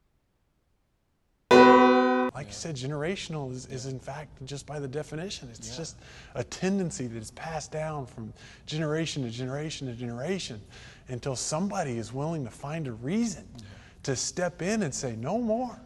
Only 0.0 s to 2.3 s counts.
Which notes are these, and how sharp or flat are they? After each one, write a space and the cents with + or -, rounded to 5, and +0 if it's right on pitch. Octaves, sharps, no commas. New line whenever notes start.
B3 +45 F#4 +30 B4 -5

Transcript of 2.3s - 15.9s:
Like yeah. you said, generational is, is in fact just by the definition. It's yeah. just a tendency that is passed down from generation to generation to generation until somebody is willing to find a reason yeah. to step in and say, no more.